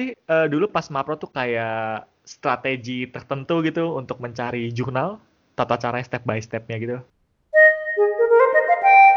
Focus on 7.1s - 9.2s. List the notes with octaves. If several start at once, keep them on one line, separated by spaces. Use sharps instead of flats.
D#5
G#4
A#4
A#4
C5
D#5
F5
G5